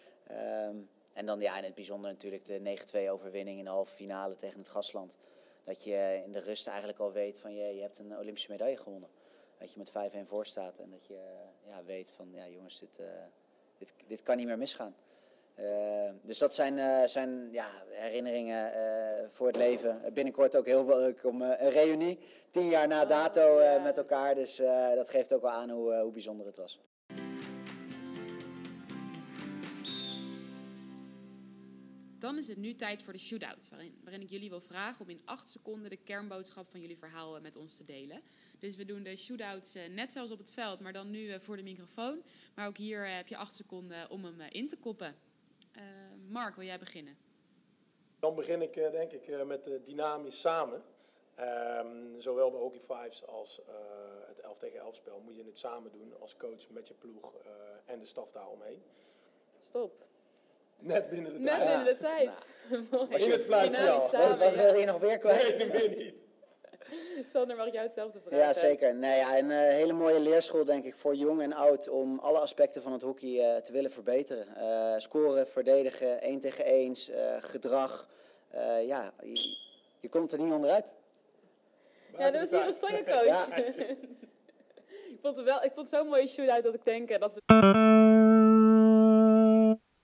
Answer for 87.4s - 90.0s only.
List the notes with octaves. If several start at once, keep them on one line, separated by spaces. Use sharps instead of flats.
A3
G3
A3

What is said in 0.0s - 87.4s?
Ehm, en dan ja, in het bijzonder natuurlijk de 9-2 overwinning in de halve finale tegen het Gastland. Dat je in de rust eigenlijk al weet van je, je hebt een Olympische medaille gewonnen. Dat je met 5-1 voor staat en dat je ja, weet van ja jongens, dit, uh, dit, dit kan niet meer misgaan. Uh, dus dat zijn, uh, zijn ja, herinneringen uh, voor het leven. Binnenkort ook heel leuk om een reunie. Tien jaar na dato met elkaar. Dus dat geeft ook wel aan hoe, hoe bijzonder het was. Dan is het nu tijd voor de shootout, waarin, waarin ik jullie wil vragen om in acht seconden de kernboodschap van jullie verhaal met ons te delen. Dus we doen de shootouts net zoals op het veld, maar dan nu voor de microfoon. Maar ook hier heb je acht seconden om hem in te koppen. Uh, Mark, wil jij beginnen? Dan begin ik uh, denk ik uh, met dynamisch samen. Um, zowel bij Hockey Fives als het 11 tegen 11 spel moet je het samen doen als coach met je ploeg en de staf daaromheen. Stop. Net binnen de Net tijd. binnen de tijd. Ja. In het fluitje al. Wat, wat wil je nog weer kwijt? Nee, meer niet. Sander, mag ik jou hetzelfde vragen? Ja, zeker. Nee, ja, een uh, hele mooie leerschool, denk ik, voor jong en oud om alle aspecten van het hockey uh, te willen verbeteren. Uh, scoren, verdedigen, één tegen eens, gedrag. ja, je, je, komt er niet onderuit. Ja, dat was hier een strenge coach. Ja. ik vond het, wel, ik vond het zo'n mooie shootout dat ik denk dat we